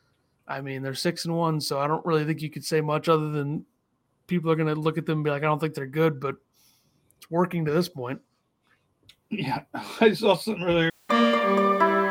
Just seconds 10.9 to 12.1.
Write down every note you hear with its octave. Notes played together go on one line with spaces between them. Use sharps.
A#3 D5
D5
G3
D5
G3 E4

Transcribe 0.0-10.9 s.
I mean, they're six and one, so I don't really think you could say much other than people are going to look at them and be like, I don't think they're good, but it's working to this point. Yeah, I saw something earlier.